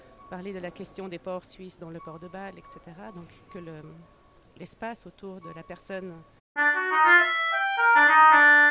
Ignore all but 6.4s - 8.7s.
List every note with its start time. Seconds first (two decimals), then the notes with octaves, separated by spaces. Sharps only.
6.57 D4
6.76 F#4
6.91 D#4
7.05 F4
7.18 E5
7.53 G5
7.77 A#4
7.95 D4
8.08 D#4
8.31 D4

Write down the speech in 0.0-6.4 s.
parler de la question des ports suisses dans le port de Bâle, etc. Donc que le- l'espace autour de la personne